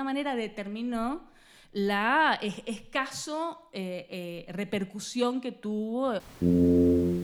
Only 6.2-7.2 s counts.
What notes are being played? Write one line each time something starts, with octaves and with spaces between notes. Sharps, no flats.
F2